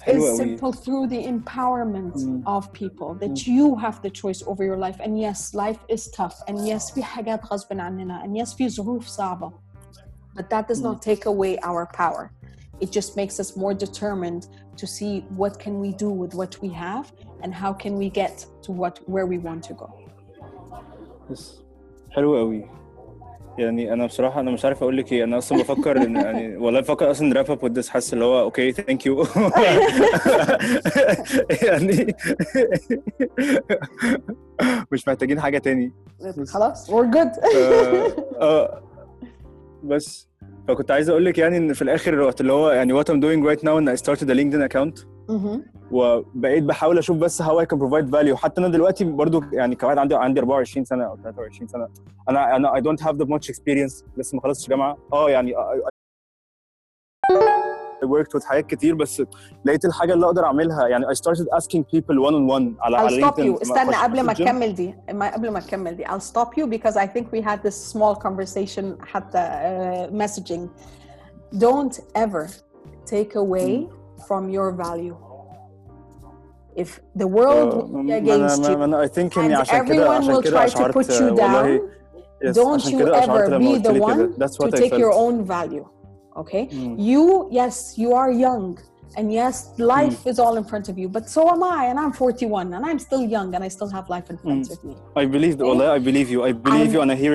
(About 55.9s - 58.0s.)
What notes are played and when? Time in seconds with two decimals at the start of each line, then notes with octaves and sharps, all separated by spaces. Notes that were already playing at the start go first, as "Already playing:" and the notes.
57.24 G5
57.29 F#4
57.35 D5
57.41 A4
57.47 G#5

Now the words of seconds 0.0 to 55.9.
Hello, simple through the empowerment mm. of people that mm. you have the choice over your life. And yes life is tough. And yes we have got husband and yes we ظروف but that does not mm. take away our power it just makes us more determined to see what can we do with what we have and how can we get to what where we want to go بس حلو قوي يعني انا بصراحه انا مش عارف اقول لك ايه انا اصلا بفكر ان يعني والله بفكر اصلا راب اب وذس حاسس اللي هو اوكي ثانك يو يعني مش محتاجين حاجه تاني خلاص we're good اه آه، بس فكنت عايز أقول لك يعني ان في الآخر وقت اللي هو يعني what I'm doing right now ان I started a LinkedIn account Mhm. وبقيت بحاول أشوف بس how I can provide value حتى أنا دلوقتي برضو يعني كواحد عندي عندي 24 سنه أو 23 سنه أنا أنا I don't have that much experience لسه ما خلصتش جامعه آه يعني I,